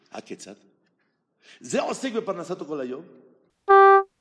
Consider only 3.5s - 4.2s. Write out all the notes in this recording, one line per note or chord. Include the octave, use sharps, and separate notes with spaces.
G4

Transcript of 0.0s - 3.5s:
הכיצד? זה עוסק בפרנסתו כל היום,